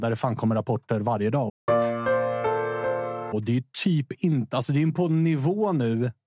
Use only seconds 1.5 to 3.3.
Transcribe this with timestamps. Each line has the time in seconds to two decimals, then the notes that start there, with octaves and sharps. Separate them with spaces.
1.68 A#2 D5
2.06 C5
2.44 A4
2.84 C5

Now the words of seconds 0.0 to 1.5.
där det fan kommer rapporter varje dag.